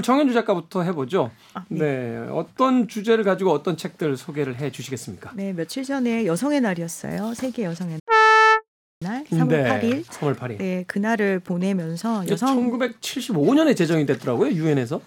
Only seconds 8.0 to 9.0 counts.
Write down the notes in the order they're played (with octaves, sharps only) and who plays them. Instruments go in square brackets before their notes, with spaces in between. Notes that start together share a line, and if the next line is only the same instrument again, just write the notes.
[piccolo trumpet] A4